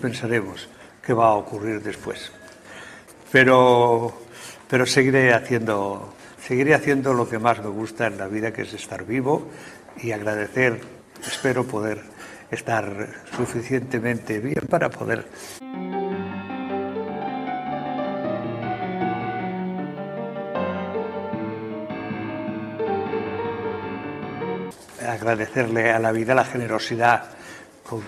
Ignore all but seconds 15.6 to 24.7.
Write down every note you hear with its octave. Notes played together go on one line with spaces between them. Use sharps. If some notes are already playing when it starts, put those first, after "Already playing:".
Already playing: C4
F#3
F#3 G4
G2
G2
C4
G3 G4
G3
A4
D2
G5
C4
C4 F#5
D2
D5
C4
D5
G3
A#2 D#5
A#2
C2 F#5
F#3
A#2 F#5
C2
F#3
F#3
D3
G3
A#3
G3
F#2 C5
G3
A#3 A4
G3
A2
A3
D#4
A1
A2
D#4
A2
D#4
A4
G2 G4
A1
A4
G2
A#4
A1
G2 A4
A1
D3
A1
F#3 A#4